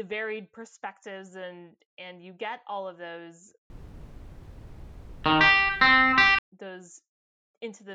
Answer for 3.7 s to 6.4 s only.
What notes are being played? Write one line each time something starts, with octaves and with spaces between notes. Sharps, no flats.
D#3
G4
C4
G4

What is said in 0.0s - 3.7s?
varied perspectives and and you get all of those